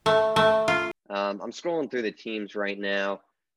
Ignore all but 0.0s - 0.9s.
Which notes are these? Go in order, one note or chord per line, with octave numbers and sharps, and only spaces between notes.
A3
A3
F4